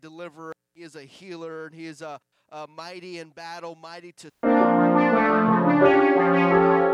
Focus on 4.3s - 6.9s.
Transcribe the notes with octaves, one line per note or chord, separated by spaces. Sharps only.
A#3 C4 D4
F3
F3
D4
A3
F3
C#3
D4
C#4 F4 G4
C#4
F3
C#4
F3 G4 A4
C#4